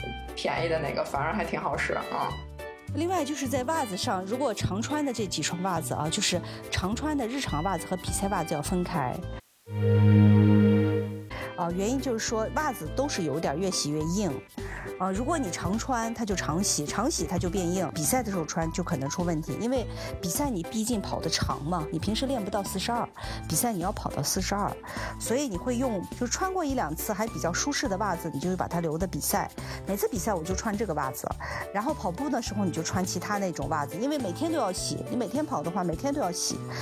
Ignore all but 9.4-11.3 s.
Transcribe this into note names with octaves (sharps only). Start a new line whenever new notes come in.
G#2 A#4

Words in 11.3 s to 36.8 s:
啊，原因就是说袜子都是有点越洗越硬。啊，如果你常穿，它就常洗，常洗它就变硬。比赛的时候穿就可能出问题，因为比赛你毕竟跑得长嘛，你平时练不到四十二，比赛你要跑到四十二，所以你会用就穿过一两次还比较舒适的袜子，你就把它留的比赛。每次比赛我就穿这个袜子，然后跑步的时候你就穿其他那种袜子，因为每天都要洗，你每天跑的话每天都要洗，